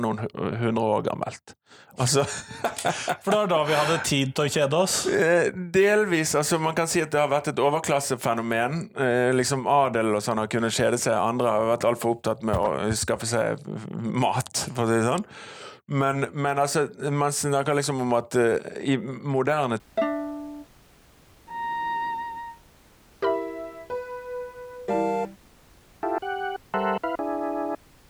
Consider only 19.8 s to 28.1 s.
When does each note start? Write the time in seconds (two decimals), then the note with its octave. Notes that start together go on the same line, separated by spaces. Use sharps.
19.97 D4 E5
21.52 A#5
23.22 E4 G4 A#4 E5 B5
23.90 B4
24.88 E3 G3 A#4 F5 A5
26.03 E4 F4 G4 A4
26.22 G4 F#5
26.74 G3 A4 A#4 C5 E5 F#5
27.04 E4 B4 F5
27.19 D4 E4 G#4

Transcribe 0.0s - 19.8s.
noen hundre år gammelt. Altså For det var da vi hadde tid til å kjede oss? Eh, delvis. altså Man kan si at det har vært et overklassefenomen. Eh, liksom Adel og sånn har kunnet kjede seg. Andre har vært altfor opptatt med å skaffe seg mat, for å si det sånn. Men, men, altså, man snakker liksom om at uh, i moderne